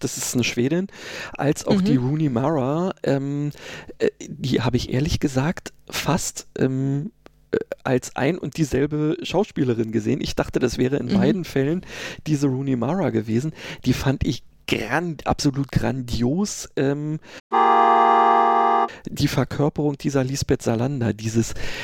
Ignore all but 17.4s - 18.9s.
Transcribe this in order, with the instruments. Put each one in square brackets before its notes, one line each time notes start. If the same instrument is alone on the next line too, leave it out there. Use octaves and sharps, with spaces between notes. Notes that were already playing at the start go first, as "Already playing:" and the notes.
[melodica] A#3 F4 G4 G#4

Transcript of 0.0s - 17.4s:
das ist eine Schwedin, als auch mhm. die Rooney Mara, ähm, äh, die habe ich ehrlich gesagt fast ähm, äh, als ein und dieselbe Schauspielerin gesehen. Ich dachte, das wäre in mhm. beiden Fällen diese Rooney Mara gewesen. Die fand ich grand, absolut grandios, ähm,